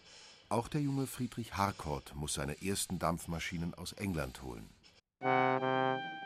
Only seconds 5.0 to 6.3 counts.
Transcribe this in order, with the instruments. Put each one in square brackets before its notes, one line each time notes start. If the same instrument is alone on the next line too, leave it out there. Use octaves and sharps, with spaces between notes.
[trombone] C3 [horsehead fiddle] F#5
[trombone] C3 [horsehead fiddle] G5